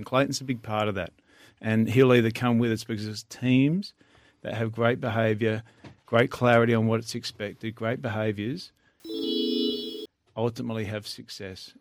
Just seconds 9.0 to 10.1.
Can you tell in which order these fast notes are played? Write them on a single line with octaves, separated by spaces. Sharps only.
E4 A4 C#4 G#4 B3